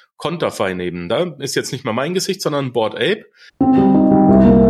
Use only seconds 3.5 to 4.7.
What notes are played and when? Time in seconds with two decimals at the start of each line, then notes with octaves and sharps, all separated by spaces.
3.61 C4
3.77 G3
3.94 D#4
4.11 G3
4.29 C2
4.45 A#3